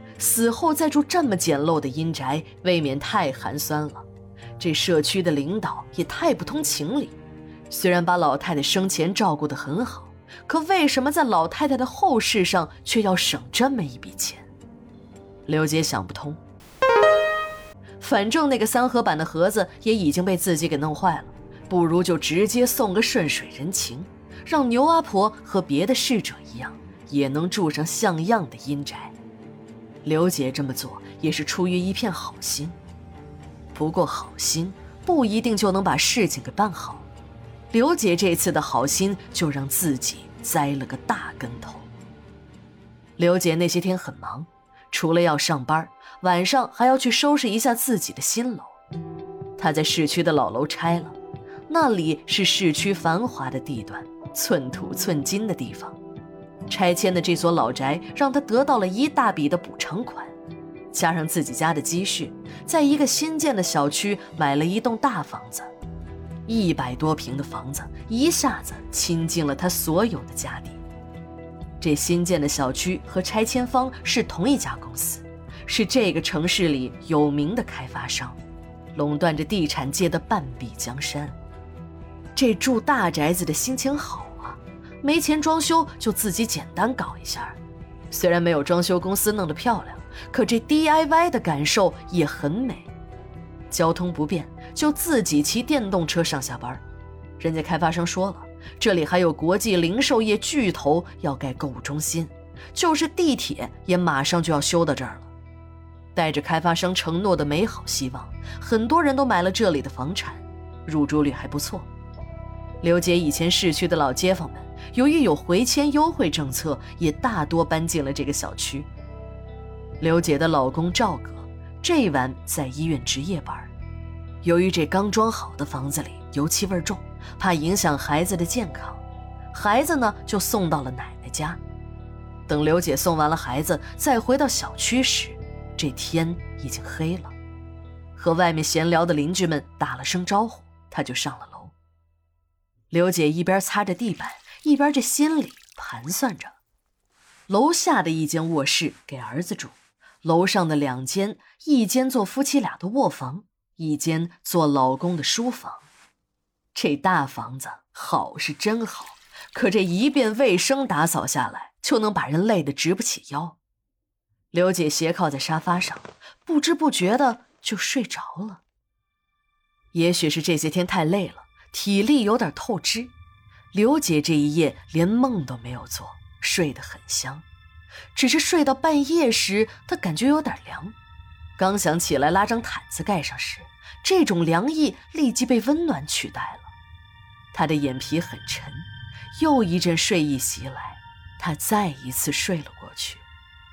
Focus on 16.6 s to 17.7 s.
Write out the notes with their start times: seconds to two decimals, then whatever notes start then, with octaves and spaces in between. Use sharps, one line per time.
16.82 C5
16.89 A#4
16.96 G#4
17.03 D#5